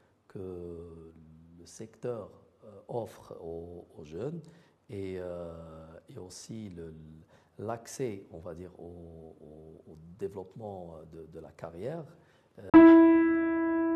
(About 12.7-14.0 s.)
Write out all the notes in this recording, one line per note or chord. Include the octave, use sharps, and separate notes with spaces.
E4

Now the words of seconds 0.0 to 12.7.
que le secteur euh, offre aux, jeunes et, euh, et aussi l'accès, on va dire, au, développement de, la carrière